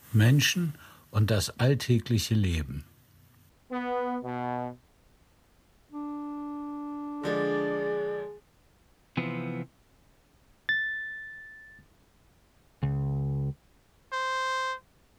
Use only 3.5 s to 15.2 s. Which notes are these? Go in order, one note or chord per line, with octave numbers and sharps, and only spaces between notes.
B3
B2
D4
D3 F3 G#3 G#4 D5
C3 E3 F3 B3 C4
A6
C#2
C5